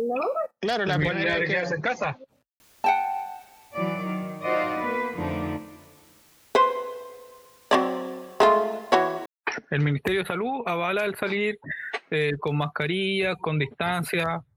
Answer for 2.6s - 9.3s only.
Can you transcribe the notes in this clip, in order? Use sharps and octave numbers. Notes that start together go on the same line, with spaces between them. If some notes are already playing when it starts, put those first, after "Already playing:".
F#5 G5 A5
E3 F#3 D5
D#3
D#4 F4 F#4 C5 D5 D#5
A#3 B3 B4
F2 D3 F3 A3 D4 D#4
B4 C5
F#3 C4 D5
G#3 A3 F4
E3 F#4 C#5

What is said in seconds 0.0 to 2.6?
Claro, la ¿Cuál primera es vez quedarse que, en casa?